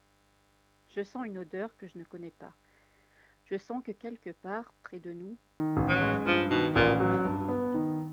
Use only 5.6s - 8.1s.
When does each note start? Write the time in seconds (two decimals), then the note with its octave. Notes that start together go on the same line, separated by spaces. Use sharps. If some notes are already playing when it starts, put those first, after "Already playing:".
Already playing: D#3
5.77 A1
5.89 F#3
6.02 G#3
6.26 G2 F3
6.50 B2 D#3
6.75 A1 A#2
7.00 F#3
7.25 G2
7.48 B3
7.74 D#3